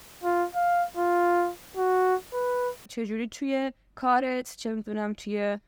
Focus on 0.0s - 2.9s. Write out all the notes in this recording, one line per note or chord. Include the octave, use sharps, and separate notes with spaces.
F4
F5
F4
F#4
B4